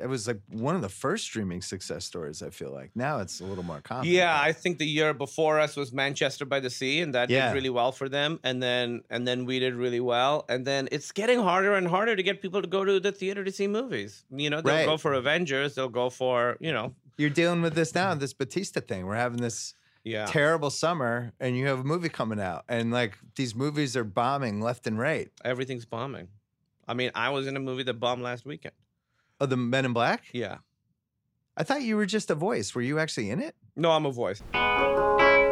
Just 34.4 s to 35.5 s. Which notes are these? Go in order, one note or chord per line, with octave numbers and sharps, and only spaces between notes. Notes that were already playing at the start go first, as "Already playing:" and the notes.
G#3 B3
C#4 G#4 C#5
G#3
C#4 E4 G#4 C#5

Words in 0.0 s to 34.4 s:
It was like one of the first streaming success stories. I feel like now it's a little more common. Yeah, but- I think the year before us was Manchester by the Sea, and that Yeah. did really well for them. And then and then we did really well. And then it's getting harder and harder to get people to go to the theater to see movies. You know, they'll Right. go for Avengers, they'll go for you know, you're dealing with this now. This Batista thing. We're having this yeah, terrible summer, and you have a movie coming out, and like these movies are bombing left and right. everything's bombing. I mean, I was in a movie that bombed last weekend. Oh, the Men in Black. Yeah. I thought you were just a voice. Were you actually in it? No, I'm a voice.